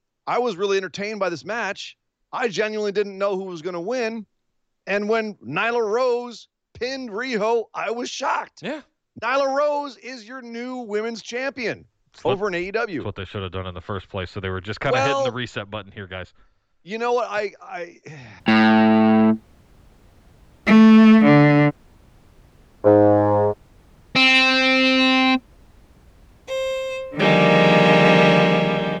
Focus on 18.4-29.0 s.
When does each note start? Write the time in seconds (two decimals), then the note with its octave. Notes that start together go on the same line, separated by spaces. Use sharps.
18.48 A2
20.67 A3
21.25 D3
22.85 G#2
24.16 C4
26.47 C5
27.16 D3 D#3 F3 G3 G#3 A#3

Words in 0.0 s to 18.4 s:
I was really entertained by this match. I genuinely didn't know who was going to win. And when Nyla Rose pinned Riho, I was shocked. Yeah. Nyla Rose is your new women's champion what- over in E AEW. That's what they should have done in the first place. So they were just kind of Well- hitting the reset button here, guys. You know what? I I